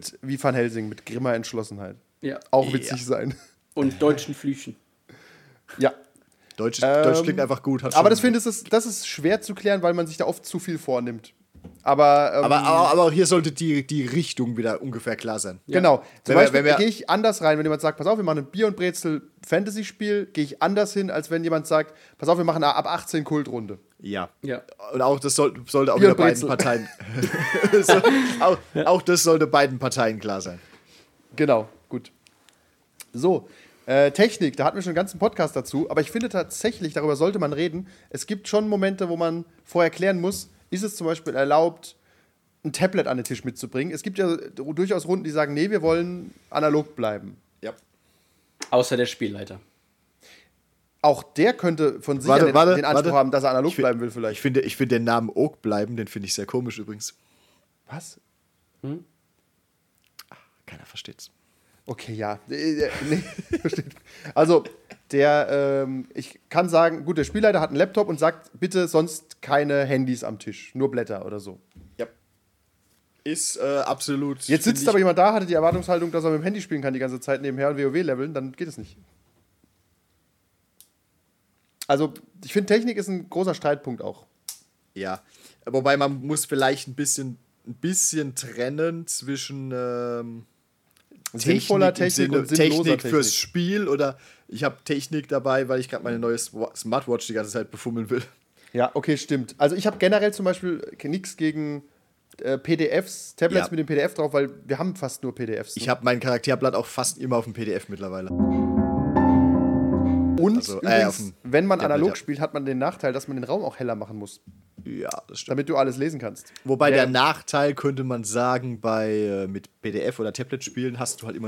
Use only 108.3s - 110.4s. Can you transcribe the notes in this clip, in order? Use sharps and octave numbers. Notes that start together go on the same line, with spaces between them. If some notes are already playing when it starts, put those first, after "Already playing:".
Already playing: F2
D2
D2
D2
D3
F2 A5
D3
F2
D3
F2